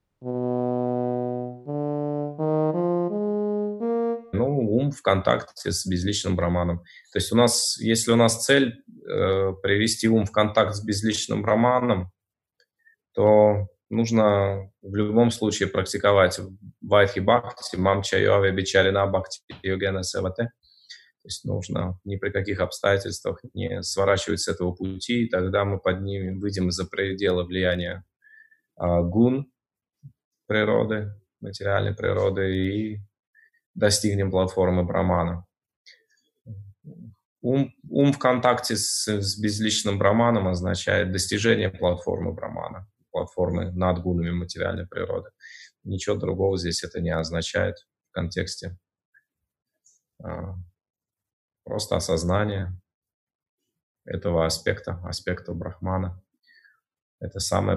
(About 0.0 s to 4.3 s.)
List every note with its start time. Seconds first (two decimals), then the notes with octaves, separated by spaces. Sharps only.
0.24 B2
1.67 D3
2.39 D#3
2.74 F3
3.10 G#3
3.81 A#3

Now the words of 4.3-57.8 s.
Ну, ум в контакте с безличным браманом. То есть у нас, если у нас цель э, привести ум в контакт с безличным браманом, то нужно в любом случае практиковать вайдхи бхакти, мамча йове бичарина бхакти йогена севате. То есть нужно ни при каких обстоятельствах не сворачивать с этого пути, и тогда мы поднимем, выйдем за пределы влияния э, гун природы, материальной природы и достигнем платформы Брамана. Ум, ум в контакте с, с безличным Браманом означает достижение платформы Брамана, платформы над гунами материальной природы. Ничего другого здесь это не означает в контексте. А, просто осознание этого аспекта, аспекта Брахмана. Это самое